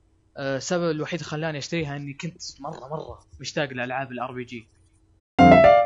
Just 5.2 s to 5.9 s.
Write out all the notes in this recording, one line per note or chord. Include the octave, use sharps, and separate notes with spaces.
F2 D3 G3 C4 F5
E5
D5 F5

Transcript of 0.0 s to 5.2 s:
آه، السبب الوحيد اللي خلاني أشتريها إني كنت مرة مرة مشتاق لألعاب الار بي جي